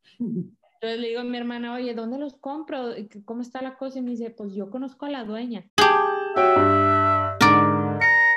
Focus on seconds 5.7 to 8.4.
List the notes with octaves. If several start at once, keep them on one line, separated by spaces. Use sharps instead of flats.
G4 G#4 A5 G6 F#7
F#4 C#5 E5 G5
G2
G#2 D3 A#4 D5
A#5 C#7